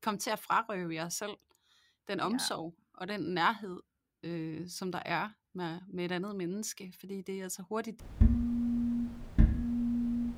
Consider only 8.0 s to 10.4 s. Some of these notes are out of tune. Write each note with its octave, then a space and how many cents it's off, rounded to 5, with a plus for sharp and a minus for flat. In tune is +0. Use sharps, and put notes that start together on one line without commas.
A#3 +35
A#3 +35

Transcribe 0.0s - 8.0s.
komme til at frarøve jer selv den omsorg ja. og den nærhed, øh, som der er med, med et andet menneske, fordi det er altså hurtigt